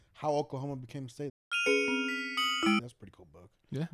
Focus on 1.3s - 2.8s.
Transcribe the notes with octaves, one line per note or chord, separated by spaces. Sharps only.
F6 D#7 F7
C#4 G#4 B4 C#7 D#7
C4
B6
D#6 C#7 F#7
G#3 E4 E6 D7